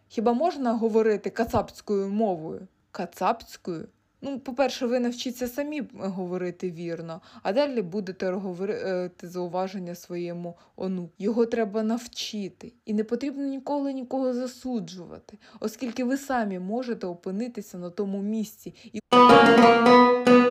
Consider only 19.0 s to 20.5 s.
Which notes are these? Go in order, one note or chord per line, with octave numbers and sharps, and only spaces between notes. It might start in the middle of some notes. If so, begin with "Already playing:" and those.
B3
A#3 C#4
A#3
B3
A#3
B3
B3